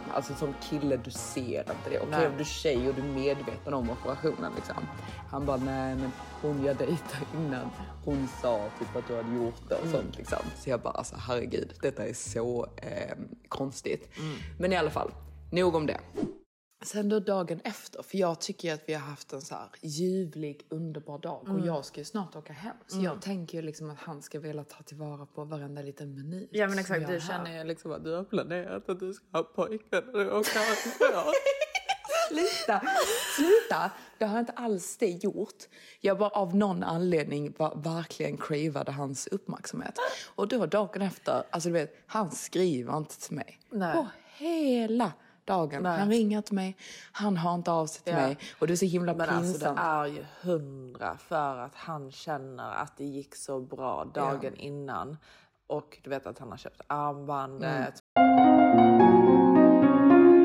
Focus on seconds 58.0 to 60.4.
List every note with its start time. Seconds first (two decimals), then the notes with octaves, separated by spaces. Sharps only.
58.16 C4 F5
58.37 F#5
58.44 D#4
58.58 F5
58.72 A#2
58.78 F#5
58.99 F#3 G#5
59.26 C4
59.55 D#4
59.82 C#4
60.10 F4